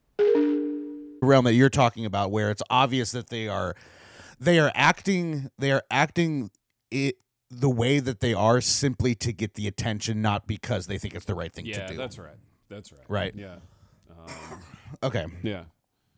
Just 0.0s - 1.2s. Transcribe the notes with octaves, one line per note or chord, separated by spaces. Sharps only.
G#4
A#4
D4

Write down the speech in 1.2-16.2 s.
realm that you're talking about, where it's obvious that they are they are acting they are acting it the way that they are simply to get the attention, not because they think it's the right thing yeah, to do. that's right. That's right. Right. Yeah. okay. Yeah.